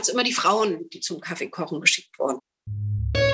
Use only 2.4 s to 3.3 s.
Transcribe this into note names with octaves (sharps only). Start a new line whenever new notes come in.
G#2
C#2
A2 C#5